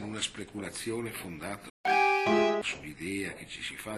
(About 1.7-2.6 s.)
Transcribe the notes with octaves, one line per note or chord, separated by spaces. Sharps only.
G4 F#5 G#5 G6 G#6
G#3 F4 E5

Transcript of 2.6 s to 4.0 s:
sull'idea che ci si fa